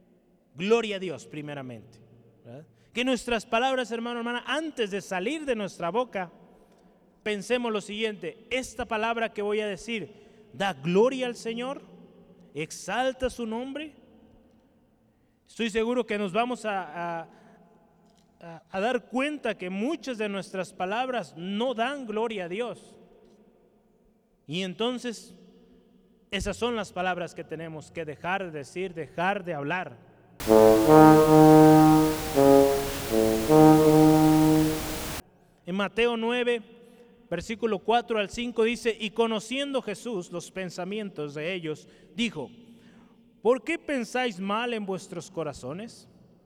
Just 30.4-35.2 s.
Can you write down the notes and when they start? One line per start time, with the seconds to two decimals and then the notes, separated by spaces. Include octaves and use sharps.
30.48 A2
30.86 D#3
31.24 D#3
32.36 C#3
33.11 A2
33.49 D#3
33.85 D#3